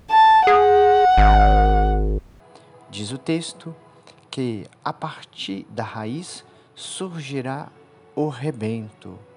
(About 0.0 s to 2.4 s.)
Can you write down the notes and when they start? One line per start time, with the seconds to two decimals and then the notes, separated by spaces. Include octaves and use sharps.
0.11 A5
0.47 G#4 F#5
1.18 G#1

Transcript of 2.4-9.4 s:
Diz o texto que a partir da raiz surgirá o rebento,